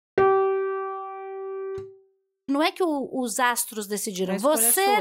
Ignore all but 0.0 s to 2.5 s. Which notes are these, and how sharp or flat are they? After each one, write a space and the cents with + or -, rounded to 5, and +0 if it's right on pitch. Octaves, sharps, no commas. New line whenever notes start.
G4 -25